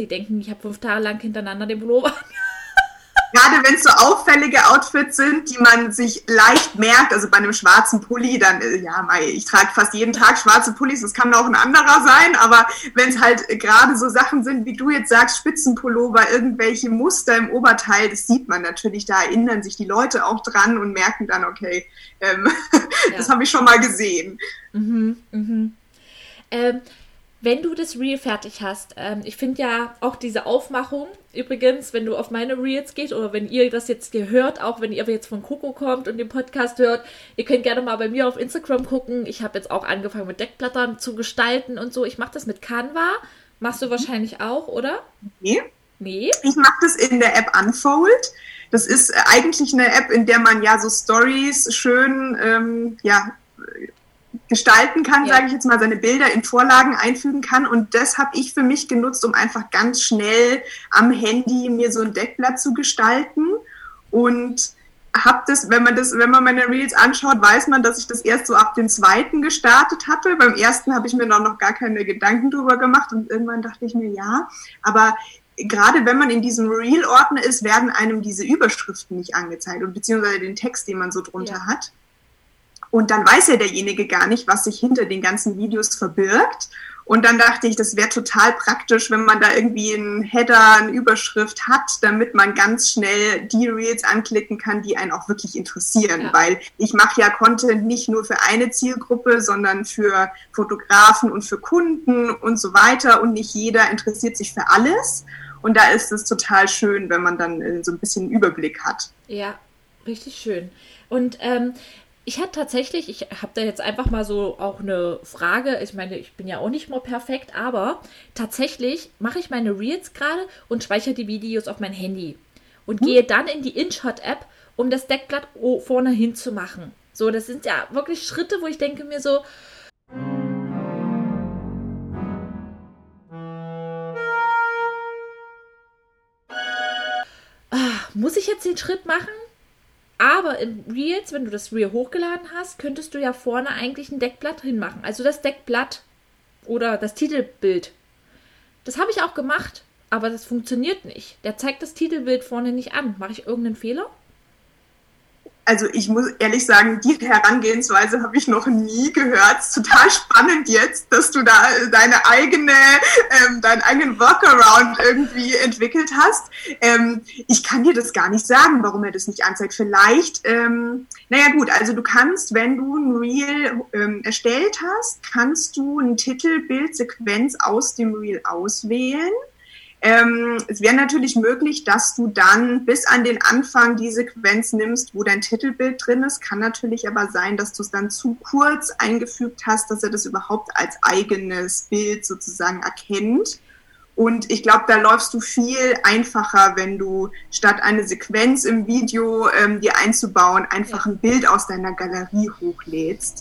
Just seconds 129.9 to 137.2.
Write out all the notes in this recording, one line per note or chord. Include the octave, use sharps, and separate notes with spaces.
C#3 G3 C4
D#3 F3 G3 A#3
F#1
E2 G2 E3 F#3 G#3 B3
E3
A#4
D#5 F#5 F#6 G#6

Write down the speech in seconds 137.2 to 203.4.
ah, muss ich jetzt den Schritt machen? Aber in Reels, wenn du das Reel hochgeladen hast, könntest du ja vorne eigentlich ein Deckblatt hinmachen. Also das Deckblatt oder das Titelbild das habe ich auch gemacht, aber das funktioniert nicht. Der zeigt das Titelbild vorne nicht an. Mache ich irgendeinen Fehler? Also ich muss ehrlich sagen, die Herangehensweise habe ich noch nie gehört. Es ist total spannend jetzt, dass du da deine eigene, ähm, deinen eigenen Workaround irgendwie entwickelt hast. Ähm, ich kann dir das gar nicht sagen, warum er das nicht anzeigt. Vielleicht, ähm, naja gut, also du kannst, wenn du ein Reel ähm, erstellt hast, kannst du ein Titelbildsequenz aus dem Reel auswählen ähm, es wäre natürlich möglich, dass du dann bis an den Anfang die Sequenz nimmst, wo dein Titelbild drin ist. Kann natürlich aber sein, dass du es dann zu kurz eingefügt hast, dass er das überhaupt als eigenes Bild sozusagen erkennt. Und ich glaube, da läufst du viel einfacher, wenn du statt eine Sequenz im Video ähm, dir einzubauen, einfach ja. ein Bild aus deiner Galerie hochlädst.